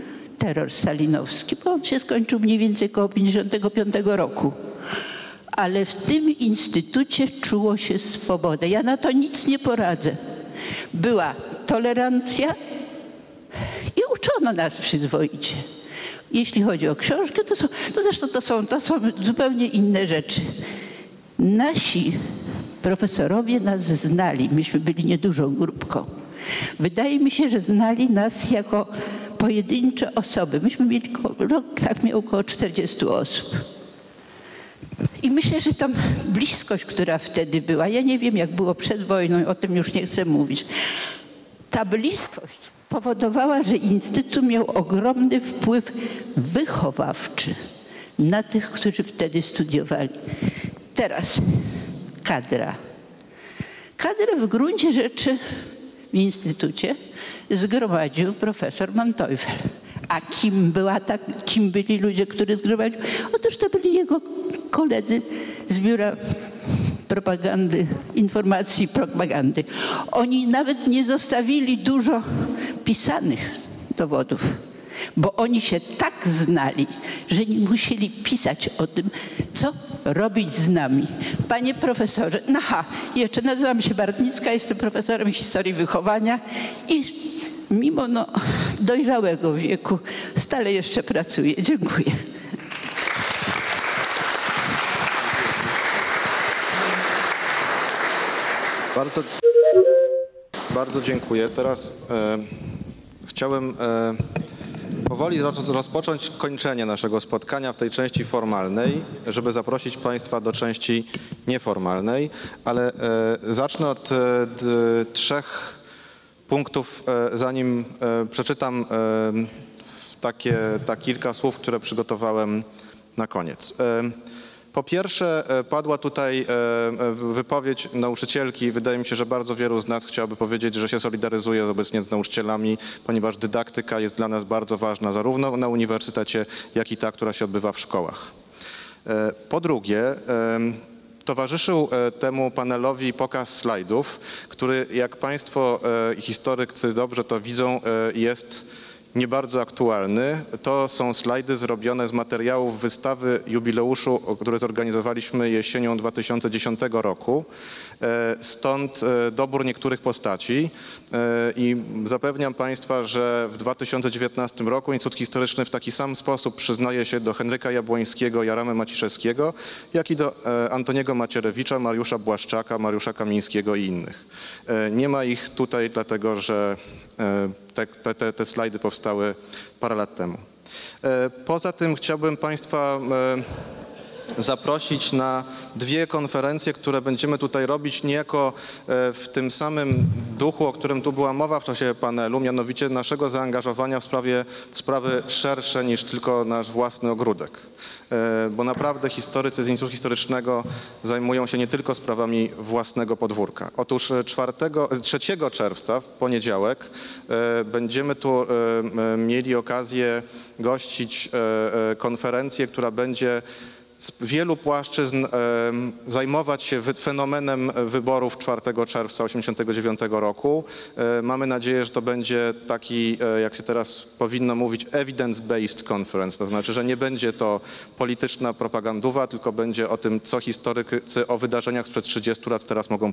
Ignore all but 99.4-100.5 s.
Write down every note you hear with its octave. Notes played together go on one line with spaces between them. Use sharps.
A#4
A#4
D#5
F#4
C5